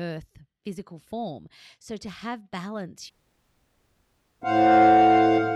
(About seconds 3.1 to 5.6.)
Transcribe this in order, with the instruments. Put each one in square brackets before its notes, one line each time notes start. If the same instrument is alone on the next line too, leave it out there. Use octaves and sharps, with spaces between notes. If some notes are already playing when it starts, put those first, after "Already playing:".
[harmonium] A2 C5 F5 F#5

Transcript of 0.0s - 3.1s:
earth physical form. So to have balance